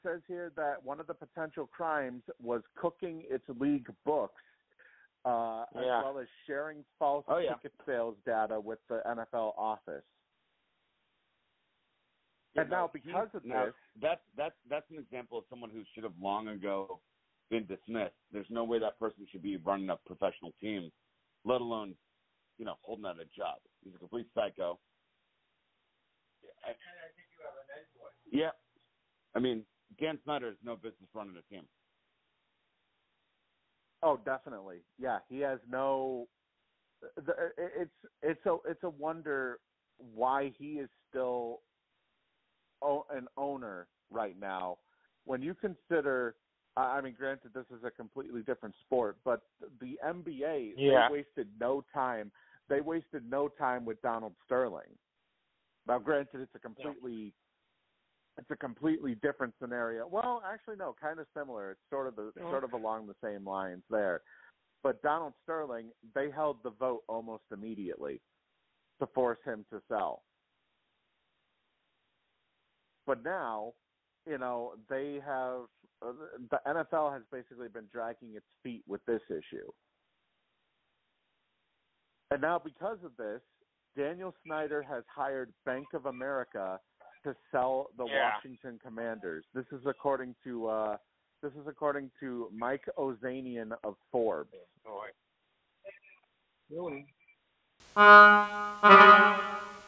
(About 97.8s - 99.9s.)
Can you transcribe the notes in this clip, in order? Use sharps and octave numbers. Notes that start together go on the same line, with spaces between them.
G#3
G#3
G3
G#3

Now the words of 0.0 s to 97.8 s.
says here that one of the potential crimes was cooking its league books, uh, as well as sharing false Oh, yeah. ticket sales data with the NFL office. And now because of now, this, that's that's that's an example of someone who should have long ago been dismissed. There's no way that person should be running a professional team, let alone, you know, holding out a job. He's a complete psycho. I- And I think you have an end to yeah, I mean, Dan Snyder has no business running a team. Oh, definitely. Yeah, he has no. The, it's it's a it's a wonder why he is still o- an owner right now. When you consider, I I mean, granted, this is a completely different sport, but the NBA Yeah. they wasted no time. They wasted no time with Donald Sterling. Now, granted, it's a completely it's a completely different scenario. Well, actually, no, kind of similar. It's sort of the, Yeah. sort of along the same lines there. But Donald Sterling, they held the vote almost immediately to force him to sell. But now, you know, they have uh, the NFL has basically been dragging its feet with this issue. And now because of this, Daniel Snyder has hired Bank of America to sell the Yeah. Washington Commanders. This is according to uh this is according to Mike Ozanian of Forbes. Really?